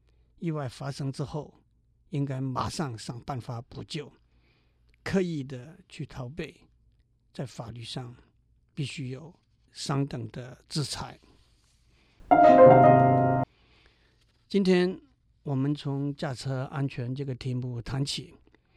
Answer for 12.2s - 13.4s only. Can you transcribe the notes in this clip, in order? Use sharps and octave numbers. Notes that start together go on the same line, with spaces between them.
D#4 F5
D#5
C4
C5
C3 F5
C3 D#5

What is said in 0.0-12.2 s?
意外发生之后，应该马上想办法补救。刻意的去逃避，在法律上必须有相等的制裁。